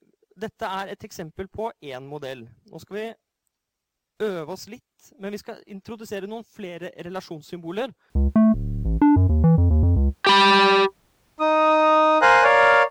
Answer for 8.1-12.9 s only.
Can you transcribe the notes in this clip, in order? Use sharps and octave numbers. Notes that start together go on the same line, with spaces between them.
C#2
A3
D1
A1
D4
F#2
D#2
E3
F2
D#2
F2
C#2
G4 B5
D#4 D#6
A#4 C5 F5 G#5 A#5 F#6
A#4 C#5 D5 F5